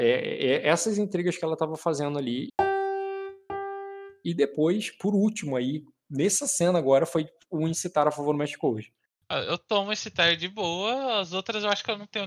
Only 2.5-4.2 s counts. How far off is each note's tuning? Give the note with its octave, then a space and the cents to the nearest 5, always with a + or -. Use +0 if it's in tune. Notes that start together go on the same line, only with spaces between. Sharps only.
G4 -15
G4 +10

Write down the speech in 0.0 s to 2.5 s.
É, é, é, essas intrigas que ela estava fazendo ali.